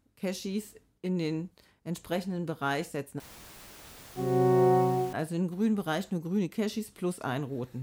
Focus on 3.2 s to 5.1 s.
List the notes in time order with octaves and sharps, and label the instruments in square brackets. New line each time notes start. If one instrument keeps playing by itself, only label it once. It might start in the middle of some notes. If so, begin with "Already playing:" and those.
[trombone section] C3 F#3 [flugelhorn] F#4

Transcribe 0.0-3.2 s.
Cashis in den entsprechenden Bereich setzen.